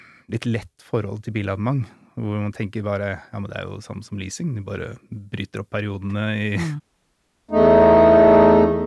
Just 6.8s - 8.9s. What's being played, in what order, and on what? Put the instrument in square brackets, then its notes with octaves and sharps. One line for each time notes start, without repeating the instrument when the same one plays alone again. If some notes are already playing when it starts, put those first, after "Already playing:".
[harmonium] E2 A3 D#4